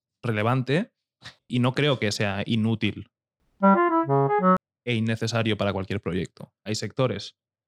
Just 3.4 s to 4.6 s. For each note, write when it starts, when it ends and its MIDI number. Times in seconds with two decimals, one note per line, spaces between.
3.63 3.72 55
3.75 3.87 65
3.89 4.00 64
4.05 4.24 49
4.28 4.39 68
4.41 4.54 54